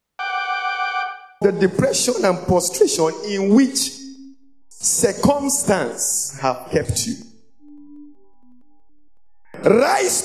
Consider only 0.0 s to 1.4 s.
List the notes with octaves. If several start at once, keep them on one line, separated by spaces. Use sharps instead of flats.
F#5 G5 D6